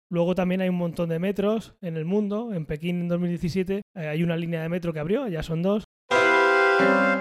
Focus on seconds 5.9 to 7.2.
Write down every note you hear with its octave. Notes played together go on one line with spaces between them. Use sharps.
B3 E4 G4 B4 C5 F5
G3 C4 C#4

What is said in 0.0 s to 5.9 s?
Luego también hay un montón de metros en el mundo. En Pekín en 2017 eh, hay una línea de metro que abrió, ya son dos,